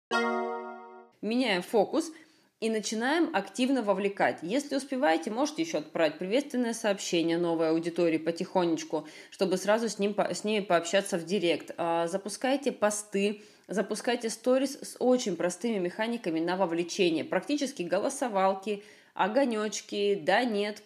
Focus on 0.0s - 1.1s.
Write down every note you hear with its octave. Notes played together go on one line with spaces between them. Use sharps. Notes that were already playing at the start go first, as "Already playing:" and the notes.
A#3 F#4 A#4 D#5 F5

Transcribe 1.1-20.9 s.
меняем фокус– и начинаем активно вовлекать. Если успеваете, можете еще отправить приветственное сообщение новой аудитории потихонечку, чтобы сразу с, ним, с ними пообщаться в директ. А, запускайте посты, запускайте сторис с очень простыми механиками на вовлечение. Практически голосовалки, огонечки, да, нет,